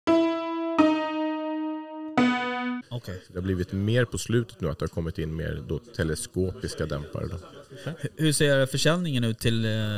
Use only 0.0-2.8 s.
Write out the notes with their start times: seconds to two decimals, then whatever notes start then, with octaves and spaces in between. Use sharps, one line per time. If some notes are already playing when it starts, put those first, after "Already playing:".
0.07 E4
0.78 D#4
2.17 B3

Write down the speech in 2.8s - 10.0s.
Okej. Det har blivit mer på slutet nu att det har kommit in mer då teleskopiska dämpare. Då. Hur ser försäljningen ut till eh,